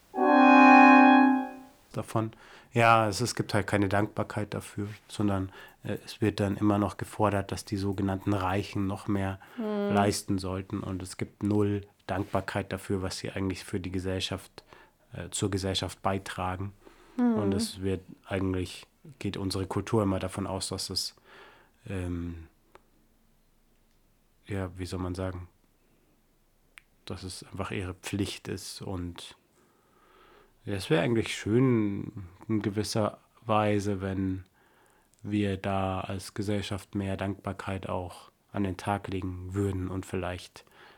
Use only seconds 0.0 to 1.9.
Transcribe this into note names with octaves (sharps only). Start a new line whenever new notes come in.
C4 D4 F#4 G5 G#5